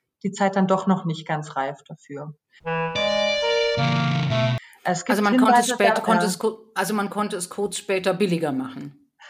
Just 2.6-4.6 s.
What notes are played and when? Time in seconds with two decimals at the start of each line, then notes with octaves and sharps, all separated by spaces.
2.66 E3
2.96 G#3 D5
3.43 A#4
3.78 C#3 E3 A#3
4.30 B2 A3